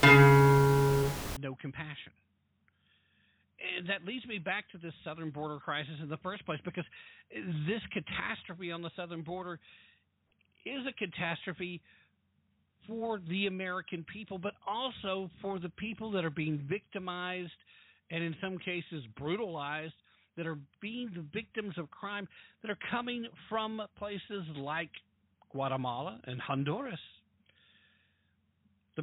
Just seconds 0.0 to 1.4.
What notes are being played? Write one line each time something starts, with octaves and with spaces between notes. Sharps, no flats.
C#3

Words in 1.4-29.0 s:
no compassion. And that leads me back to this southern border crisis in the first place because this catastrophe on the southern border is a catastrophe for the American people, but also for the people that are being victimized and in some cases brutalized that are being the victims of crime that are coming from places like Guatemala and Honduras. The